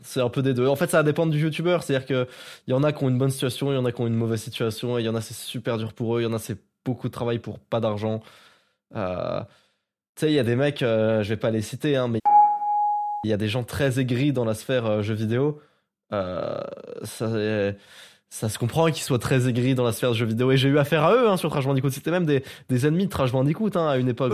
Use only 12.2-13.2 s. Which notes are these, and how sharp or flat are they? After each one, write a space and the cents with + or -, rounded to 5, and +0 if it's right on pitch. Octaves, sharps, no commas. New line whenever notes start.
G#5 +0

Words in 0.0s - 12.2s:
C'est un peu des deux. En fait, ça va dépendre du youtubeur. C'est-à-dire que il y en a qui ont une bonne situation, il y en a qui ont une mauvaise situation, et il y en a c'est super dur pour eux, il y en a c'est beaucoup de travail pour pas d'argent. Euh, tu sais, il y a des mecs, euh, je vais pas les citer, hein, mais